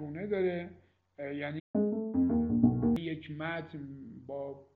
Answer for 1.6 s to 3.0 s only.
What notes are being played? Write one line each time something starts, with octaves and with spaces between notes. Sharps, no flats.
G#3
A3
F2
D#2
A#1
B1
D#2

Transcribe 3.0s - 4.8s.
یک متن با